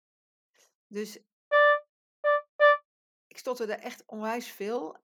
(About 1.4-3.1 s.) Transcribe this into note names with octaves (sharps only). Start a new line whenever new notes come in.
D5
D5
D5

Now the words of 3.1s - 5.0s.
ik stotterde echt onwijs veel.